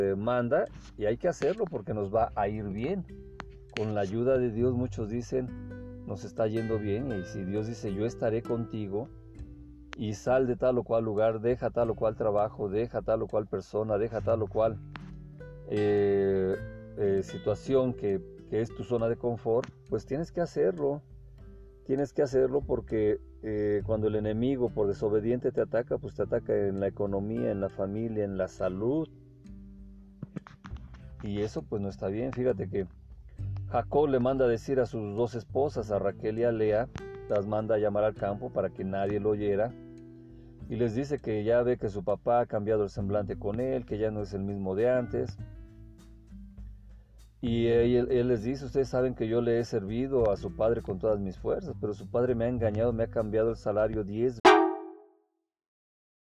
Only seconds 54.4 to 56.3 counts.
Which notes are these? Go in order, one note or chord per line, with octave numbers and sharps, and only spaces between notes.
E4 F#4 G#4 G5 A#5 D6